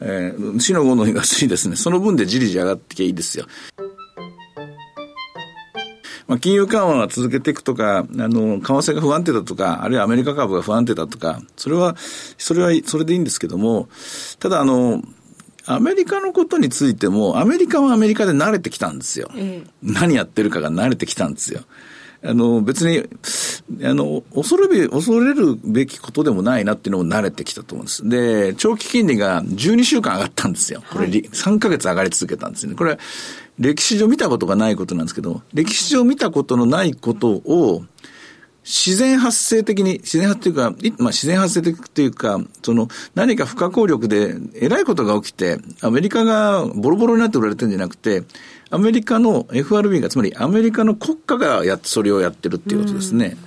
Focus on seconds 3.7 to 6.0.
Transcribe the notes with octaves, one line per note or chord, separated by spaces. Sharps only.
G3 E6
E6
F2 C6
A#5
D3 A5
A#5
D4 D6
C6
E3 A#5
A5
A3 G5